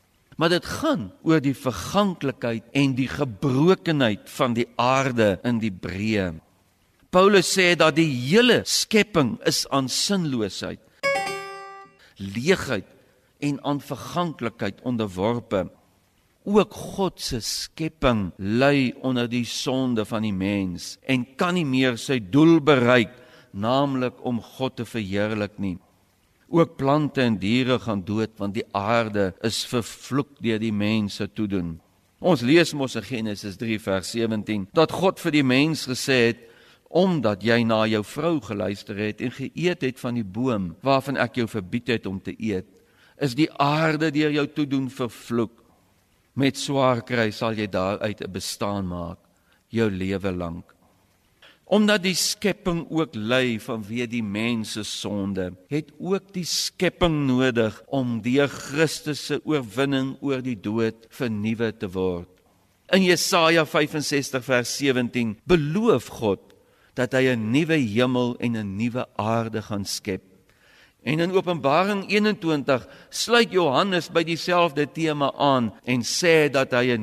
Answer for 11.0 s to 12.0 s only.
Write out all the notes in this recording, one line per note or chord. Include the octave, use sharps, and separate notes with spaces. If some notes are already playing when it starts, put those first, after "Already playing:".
C#5
G4
G4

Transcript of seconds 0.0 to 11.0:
Maar dit gaan oor die verganklikheid en die gebrokenheid van die aarde in die breë. Paulus sê dat die hele skepping is aan sinloosheid,